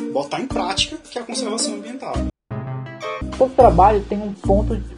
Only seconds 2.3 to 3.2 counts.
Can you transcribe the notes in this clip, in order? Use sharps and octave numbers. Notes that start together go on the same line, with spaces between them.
A2 C3 G#3
C3
E4
A4 C5 D#5 C#6 D6